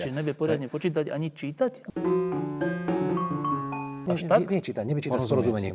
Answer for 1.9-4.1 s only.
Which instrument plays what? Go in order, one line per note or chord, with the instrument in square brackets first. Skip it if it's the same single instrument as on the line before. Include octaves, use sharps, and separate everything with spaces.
[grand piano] F#3
[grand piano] F3 [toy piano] F#4
[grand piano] D3 [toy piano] G#5
[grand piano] F3 [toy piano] C#5
[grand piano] F#3 [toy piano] G#5
[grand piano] D3
F3
[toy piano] C#6
[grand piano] D3
[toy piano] C#6
[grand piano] C#3
[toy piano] A5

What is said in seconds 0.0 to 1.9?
Či nevie poriadne počítať ani čítať?